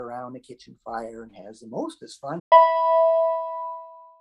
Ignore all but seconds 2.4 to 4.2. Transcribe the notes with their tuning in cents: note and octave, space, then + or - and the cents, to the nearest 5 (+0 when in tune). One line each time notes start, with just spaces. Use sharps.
E5 -10 B5 +0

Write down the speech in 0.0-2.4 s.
around the kitchen fire and has the most mostest fun